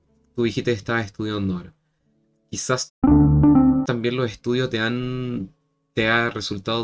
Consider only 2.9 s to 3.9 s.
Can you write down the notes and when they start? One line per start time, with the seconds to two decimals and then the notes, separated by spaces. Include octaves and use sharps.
3.04 C4
3.07 D2 D3 D4
3.43 D4
3.55 C4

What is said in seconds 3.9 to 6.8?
también los estudios te han, te ha resultado